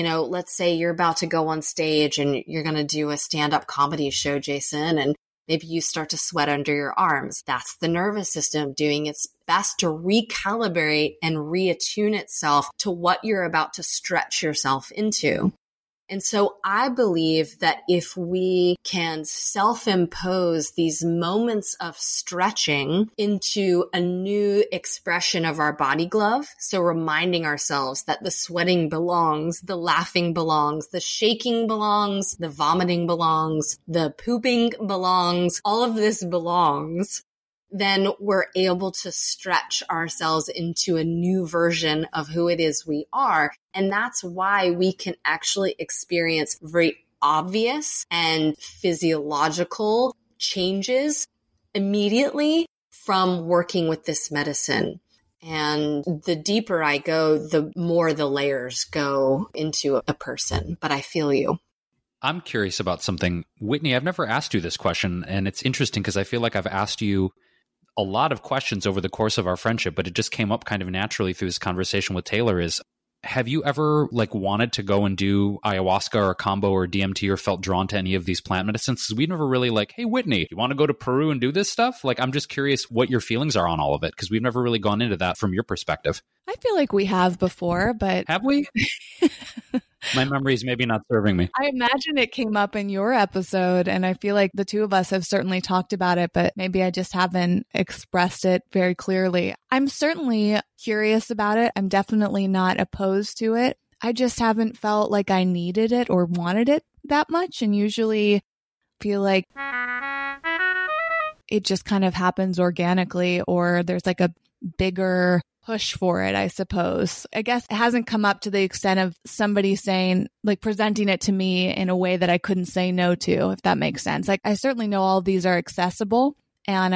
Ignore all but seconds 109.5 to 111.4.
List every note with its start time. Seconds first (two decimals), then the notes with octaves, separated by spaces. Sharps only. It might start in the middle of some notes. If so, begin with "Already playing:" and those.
109.58 C#4
109.72 B3
109.86 B3
110.01 C#4
110.45 E4
110.59 F#4
110.74 F#4
110.88 D#5
110.99 E5
111.10 E5
111.20 D#5